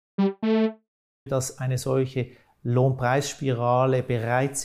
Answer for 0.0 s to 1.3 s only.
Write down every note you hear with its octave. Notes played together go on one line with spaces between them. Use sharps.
G3
A3